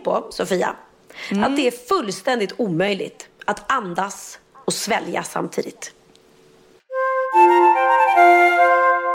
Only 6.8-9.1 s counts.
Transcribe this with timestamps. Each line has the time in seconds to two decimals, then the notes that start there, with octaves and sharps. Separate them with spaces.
6.90 C5
7.32 F4 A5
7.48 A#5
7.61 A5
7.74 C5 G5
7.88 A#5
7.98 A5
8.06 G5
8.15 F4 F5
8.57 C5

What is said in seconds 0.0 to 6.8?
på, Sofia, Mm. att det är fullständigt omöjligt att andas och svälja samtidigt?